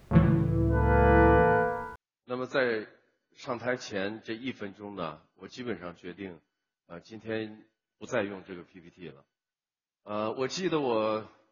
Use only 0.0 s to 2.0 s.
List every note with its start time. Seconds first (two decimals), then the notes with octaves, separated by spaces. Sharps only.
0.11 C#2 A2 E3
0.69 A#3 A4 B4